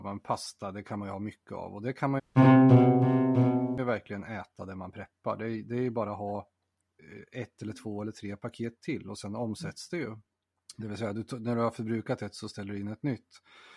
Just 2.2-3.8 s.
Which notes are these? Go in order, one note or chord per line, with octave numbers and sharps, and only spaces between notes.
C3
B2
C3
B2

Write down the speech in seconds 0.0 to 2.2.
att man pasta, det kan man ju ha mycket av och det kan man